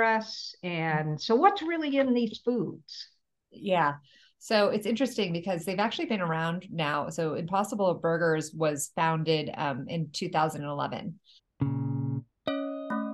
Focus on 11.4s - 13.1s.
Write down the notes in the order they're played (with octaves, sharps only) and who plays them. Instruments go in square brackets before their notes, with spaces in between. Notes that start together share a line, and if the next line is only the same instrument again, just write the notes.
[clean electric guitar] A#2 C#3
[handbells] C#4 C#5 [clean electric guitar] D#5
[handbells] A3 C#4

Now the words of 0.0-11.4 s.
us. And so, what's really in these foods? Yeah. So it's interesting because they've actually been around now. So Impossible Burgers was founded um, in 2011.